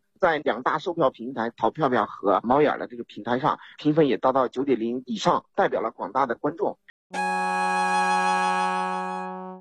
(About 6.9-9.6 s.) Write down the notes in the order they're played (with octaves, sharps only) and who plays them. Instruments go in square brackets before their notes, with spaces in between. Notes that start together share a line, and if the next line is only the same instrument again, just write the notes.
[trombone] F#3 [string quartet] G#5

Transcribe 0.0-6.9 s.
在两大售票平台淘票票和猫眼的这个平台上，评分也达到九点零以上，代表了广大的观众。